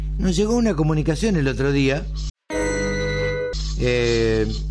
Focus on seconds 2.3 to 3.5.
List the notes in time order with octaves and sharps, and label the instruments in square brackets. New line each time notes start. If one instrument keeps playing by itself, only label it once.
[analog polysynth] G1 B6 C7 [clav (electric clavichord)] D#4 [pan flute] G#4 [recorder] B4